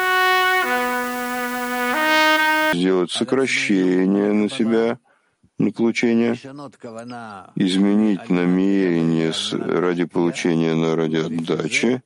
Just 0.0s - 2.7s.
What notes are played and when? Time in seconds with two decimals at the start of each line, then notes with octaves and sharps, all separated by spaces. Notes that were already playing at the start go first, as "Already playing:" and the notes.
Already playing: F#4
0.64 B3
1.94 D#4
2.38 D#4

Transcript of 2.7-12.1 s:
сделать сокращение на себя— на получение, изменить намерение с, ради получения на ради отдачи,